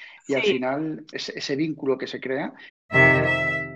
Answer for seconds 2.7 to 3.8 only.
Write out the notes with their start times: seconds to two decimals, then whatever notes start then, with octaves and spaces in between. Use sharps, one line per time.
2.92 F2 C3 D#3 E5
3.27 E5